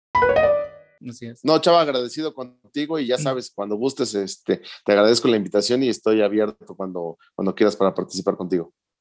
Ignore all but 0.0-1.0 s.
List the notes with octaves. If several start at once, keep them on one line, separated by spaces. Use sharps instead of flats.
B5
B4
C#5
D#5
D5